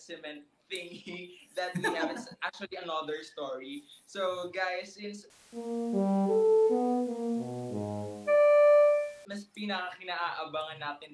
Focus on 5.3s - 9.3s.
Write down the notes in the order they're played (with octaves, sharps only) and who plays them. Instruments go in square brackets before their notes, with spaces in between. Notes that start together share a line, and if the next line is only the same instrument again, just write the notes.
[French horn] A#3
G3
A4
B3
A#3
B2
G#2
[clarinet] D5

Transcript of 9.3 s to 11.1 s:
mas pinaka-kinaabangan natin